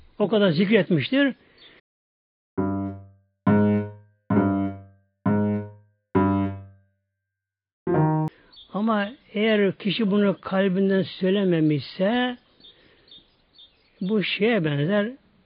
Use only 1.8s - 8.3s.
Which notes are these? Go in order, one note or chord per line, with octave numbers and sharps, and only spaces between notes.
G2
G#2
G#2
G2
G#2
G2
F3
D#3